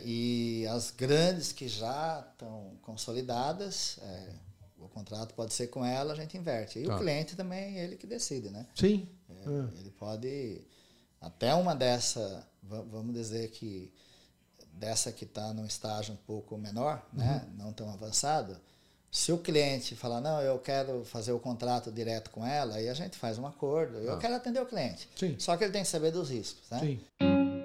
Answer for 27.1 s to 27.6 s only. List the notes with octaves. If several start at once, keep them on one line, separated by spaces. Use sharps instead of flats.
G2 F3 C#4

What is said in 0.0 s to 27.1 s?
e as grandes que já estão consolidadas, é, o contrato pode ser com ela, a gente inverte. E tá. o cliente também, ele que decide, né? Sim. É, é. Ele pode, até uma dessa, vamos dizer que dessa que está num estágio um pouco menor, né? uhum. né? não tão avançado, se o cliente falar, não, eu quero fazer o contrato direto com ela, aí a gente faz um acordo. Eu ah. quero atender o cliente. Sim. Só que ele tem que saber dos riscos. Né? Sim.